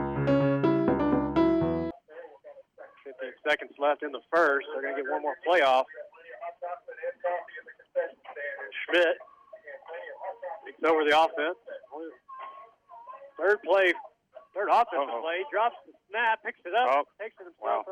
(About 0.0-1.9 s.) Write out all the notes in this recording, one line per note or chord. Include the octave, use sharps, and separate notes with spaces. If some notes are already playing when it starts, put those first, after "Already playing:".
Already playing: C#2
C#3
C#4
C#3
G3 E4
C#2
D4
C#2
F#3 E4
E2